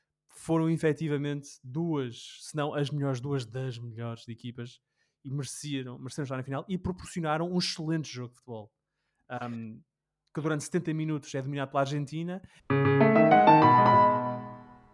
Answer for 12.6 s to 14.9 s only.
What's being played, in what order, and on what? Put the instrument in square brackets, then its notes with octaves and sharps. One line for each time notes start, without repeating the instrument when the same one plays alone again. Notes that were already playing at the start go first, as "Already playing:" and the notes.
[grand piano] C#3
C#3
A3
D#3 E5
G#3 F#5
D#3 A5
B2 B5
G#3
B5
B2